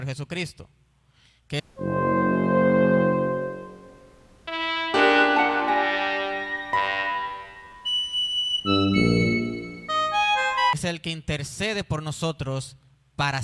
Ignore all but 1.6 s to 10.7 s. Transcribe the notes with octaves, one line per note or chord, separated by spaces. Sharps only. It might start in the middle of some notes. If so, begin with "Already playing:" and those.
F#1 C5
E4
G#3 C#4 D4 F4 G4 A#4 F#6
A#2 F4 F#5 A5
G3 G#5 A#6
G2 B5
F#7
G2 E6
A#1 C#7
D#5
G#5
C5
B5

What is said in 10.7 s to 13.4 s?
es el que intercede por nosotros para